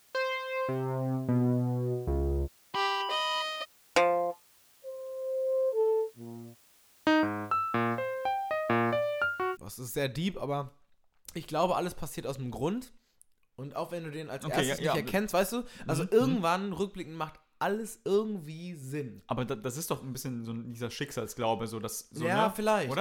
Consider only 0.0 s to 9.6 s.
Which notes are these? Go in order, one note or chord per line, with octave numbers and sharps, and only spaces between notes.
C5
C3
B2
C#2
G4 B5
D#5
F3
C5
A4
A#2
D#4
G#2
E6
A#2
C5
G5
D#5
A#2
D5
F6
F#4